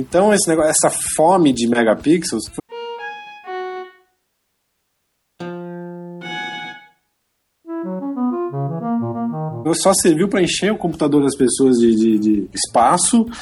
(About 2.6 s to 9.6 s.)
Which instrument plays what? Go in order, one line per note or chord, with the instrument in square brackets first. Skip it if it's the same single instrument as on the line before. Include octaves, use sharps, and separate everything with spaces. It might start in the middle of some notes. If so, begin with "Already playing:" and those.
[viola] A#4
G#5
F#4
[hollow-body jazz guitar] F3
[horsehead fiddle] F#5 G#5
[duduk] E4
F#3
C#4
B3
F4
C#3
E3
A#3
A#2
A#3
D#3
A#2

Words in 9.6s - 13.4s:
só serviu para encher o computador das pessoas de, de- de espaço,